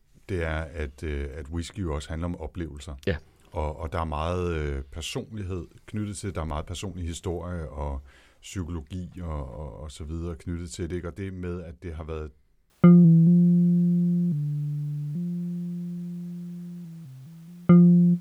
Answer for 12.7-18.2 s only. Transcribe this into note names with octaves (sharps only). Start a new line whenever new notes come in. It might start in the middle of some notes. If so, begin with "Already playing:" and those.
F3
E3
F3
D3
F3
E3
C3
E3
F3
F3